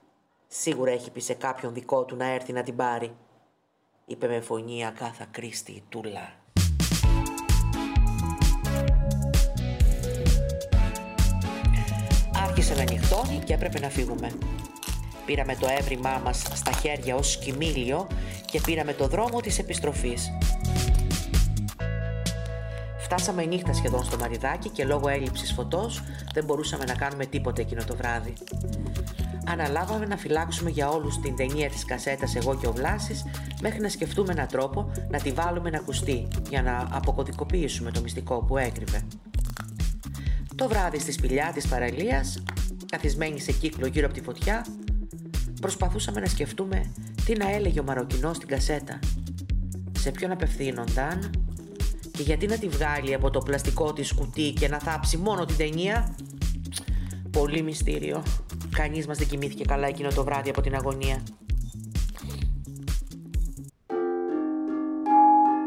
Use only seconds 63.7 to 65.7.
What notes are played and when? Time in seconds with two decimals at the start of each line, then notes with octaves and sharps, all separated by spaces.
63.90 C4 F4 A4 G5
64.28 C4 D#4 G4
64.68 C4 D#4 G4
65.06 C4 D#4 G4 G#5
65.45 C4 D#4 G4 A5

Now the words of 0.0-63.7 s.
Σίγουρα έχει πει σε κάποιον δικό του να έρθει να την πάρει, είπε με φωνή αγκάθα κρίστη η Τούλα. Άρχισε να νυχτώνει και έπρεπε να φύγουμε. Πήραμε το έβριμά μας στα χέρια ως σκυμήλιο και πήραμε το δρόμο της επιστροφής. Φτάσαμε νύχτα σχεδόν στο μαριδάκι και λόγω έλλειψης φωτός δεν μπορούσαμε να κάνουμε τίποτε εκείνο το βράδυ. Αναλάβαμε να φυλάξουμε για όλους την ταινία της κασέτας εγώ και ο Βλάσης μέχρι να σκεφτούμε έναν τρόπο να τη βάλουμε να ακουστεί για να αποκωδικοποιήσουμε το μυστικό που έκρυβε. Το βράδυ στη σπηλιά της παραλίας, καθισμένοι σε κύκλο γύρω από τη φωτιά, προσπαθούσαμε να σκεφτούμε τι να έλεγε ο Μαροκινός στην κασέτα. Σε ποιον απευθύνονταν και γιατί να τη βγάλει από το πλαστικό της κουτί και να θάψει μόνο την ταινία; Πολύ μυστήριο. Κανείς μας δεν κοιμήθηκε καλά εκείνο το βράδυ από την αγωνία.